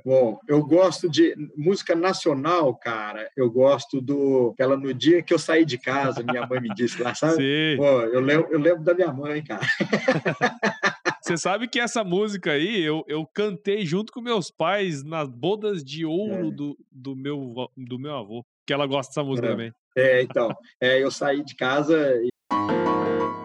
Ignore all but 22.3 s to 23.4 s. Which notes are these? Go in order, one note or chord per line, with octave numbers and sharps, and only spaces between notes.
G#2 B5 C#6
F3 A#3
G#2 B5 C#6
F3 A#3
B5 C#6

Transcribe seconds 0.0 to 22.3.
Bom, eu gosto de música nacional, cara. Eu gosto do aquela no dia que eu saí de casa, minha mãe me disse lá, sabe? Sim. Pô, eu lembro, eu lembro da minha mãe, cara. Você sabe que essa música aí eu, eu cantei junto com meus pais nas bodas de ouro É. do, do, meu, do meu avô. Que ela gosta dessa música É. também. É, então, é, eu saí de casa